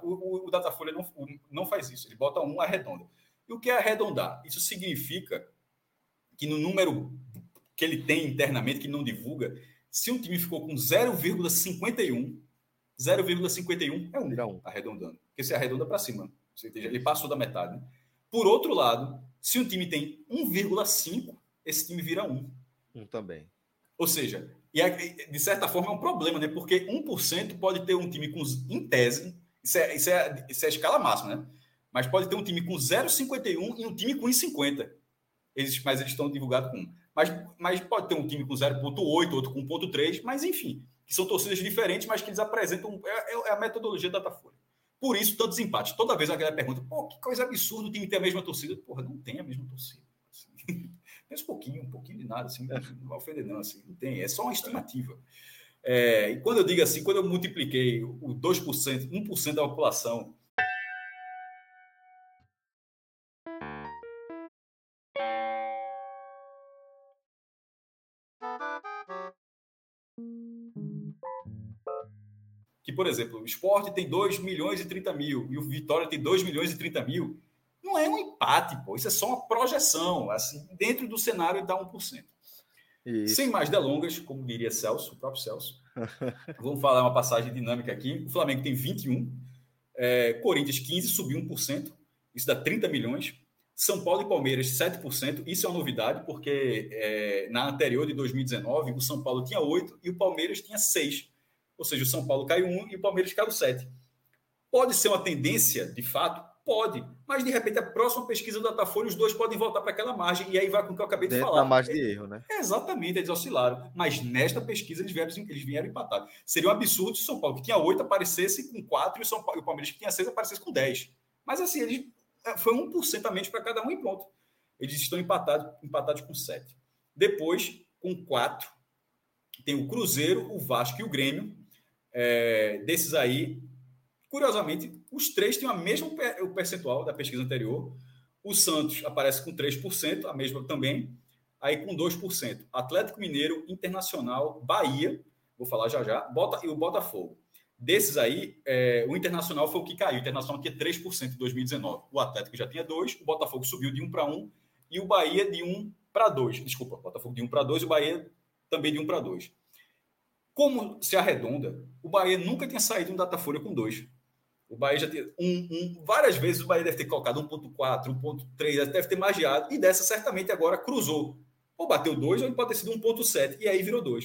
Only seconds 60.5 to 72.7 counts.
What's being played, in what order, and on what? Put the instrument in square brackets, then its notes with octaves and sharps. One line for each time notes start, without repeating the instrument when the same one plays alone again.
[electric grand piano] F#5 G6 A6 B6 E7
E4
D2
A#5
A#4
E4
[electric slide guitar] C#5 G5
[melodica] B3 A4
D4 E4 B4 D6
G#4 G5
F#3 G4 C#5
[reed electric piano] A#3
D3 D#3 G#3
C5 A5 B5
F#2 A2
A4 C5 C#5 F5 D#6 E6
G#2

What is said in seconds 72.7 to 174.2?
que, por exemplo, o esporte tem 2 milhões e 30 mil e o Vitória tem 2 milhões e 30 mil, não é um empate, pô, isso é só uma projeção, assim, dentro do cenário dá 1%. Isso. Sem mais delongas, como diria Celso, o próprio Celso, vamos falar uma passagem dinâmica aqui. O Flamengo tem 21, é, Corinthians 15, subiu 1%, isso dá 30 milhões. São Paulo e Palmeiras 7%, isso é uma novidade, porque é, na anterior de 2019, o São Paulo tinha 8 e o Palmeiras tinha 6. Ou seja, o São Paulo caiu 1 e o Palmeiras caiu 7. Pode ser uma tendência, de fato, Pode, mas de repente a próxima pesquisa do Datafolha, os dois podem voltar para aquela margem, e aí vai com o que eu acabei de falar. Da margem de erro, né? Exatamente, eles oscilaram. Mas nesta pesquisa eles vieram, eles vieram empatados. Seria um absurdo se o São Paulo, que tinha oito, aparecesse com quatro, e o, São Paulo, e o Palmeiras, que tinha seis, aparecesse com dez. Mas assim, eles, é, foi 1% a menos para cada um e pronto. Eles estão empatados, empatados com sete. Depois, com quatro, tem o Cruzeiro, o Vasco e o Grêmio. É, desses aí, Curiosamente, os três têm a mesma o percentual da pesquisa anterior. O Santos aparece com 3%, a mesma também. Aí com 2%. Atlético Mineiro, Internacional, Bahia, vou falar já já, Bota, e o Botafogo. Desses aí, é, o Internacional foi o que caiu. O Internacional tinha 3% em 2019. O Atlético já tinha 2%, o Botafogo subiu de 1 para 1 e o Bahia de 1 para 2. Desculpa, o Botafogo de 1 para 2 e o Bahia também de 1 para 2. Como se arredonda, o Bahia nunca tinha saído um Datafolha com 2. O Bahia já tem um, um, várias vezes o Bahia deve ter colocado 1.4, 1.3, deve ter magiado, e dessa certamente agora cruzou. Ou bateu 2, ou pode ter sido 1.7, e aí virou 2.